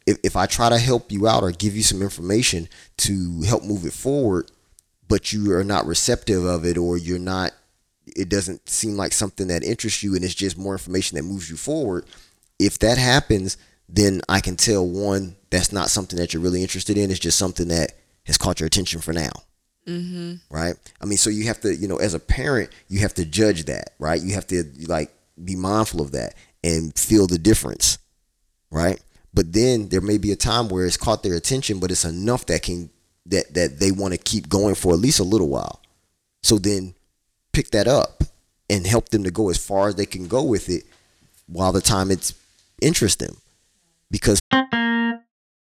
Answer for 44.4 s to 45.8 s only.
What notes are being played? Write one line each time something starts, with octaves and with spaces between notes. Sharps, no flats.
C4
A#3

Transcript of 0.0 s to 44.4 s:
if, if I try to help you out or give you some information to help move it forward, but you are not receptive of it or you're not it doesn't seem like something that interests you and it's just more information that moves you forward, if that happens, then I can tell one that's not something that you're really interested in. It's just something that has caught your attention for now. Mm-hmm. Right. I mean, so you have to, you know, as a parent, you have to judge that, right? You have to like be mindful of that and feel the difference, right? But then there may be a time where it's caught their attention, but it's enough that can that that they want to keep going for at least a little while. So then pick that up and help them to go as far as they can go with it while the time it's interest them. Because